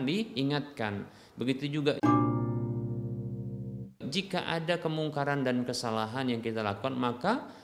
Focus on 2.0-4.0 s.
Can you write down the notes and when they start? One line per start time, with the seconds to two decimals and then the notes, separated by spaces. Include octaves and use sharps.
2.03 C2 A#2 D4 F#4 D6